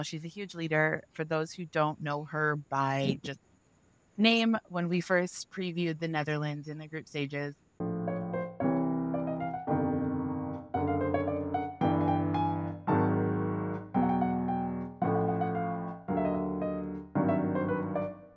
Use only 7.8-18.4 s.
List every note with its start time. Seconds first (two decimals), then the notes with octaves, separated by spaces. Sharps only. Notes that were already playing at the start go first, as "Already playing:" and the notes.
Already playing: A#1 A2 F3
8.08 C#5
8.33 C5
8.60 C2 C3 E3 C#5
9.14 D5
9.27 D#5
9.40 F5
9.54 F#5
9.67 G1 F2 C3 D#3 G5
10.74 F#1 F#2 D3 F#5
10.87 F5
11.01 C5
11.14 C#5
11.27 D5
11.54 F#5
11.81 G1 G2 E3 G5
12.01 G#5
12.08 G5
12.34 G#5
12.87 G#1 G#2 D#3 F#3 A5
13.94 E2 B2 F#3 G5
14.02 F#5
14.09 G5
14.21 F#5
14.48 G5
15.02 A1 A2 F3 F#5
15.15 F#5
15.28 F#5
15.41 F#5
15.55 F5
16.08 D#2 D3 F#3 F5
16.17 E5
16.25 D#5
16.34 E5
16.62 D#5
17.15 G#1 G2 D#3 F#3
17.29 E5
17.55 C5
17.68 B4
17.95 D5